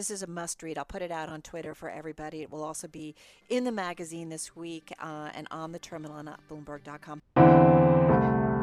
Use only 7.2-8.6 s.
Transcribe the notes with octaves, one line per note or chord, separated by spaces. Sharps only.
E2 D3 C4 E4
C2 C3 A3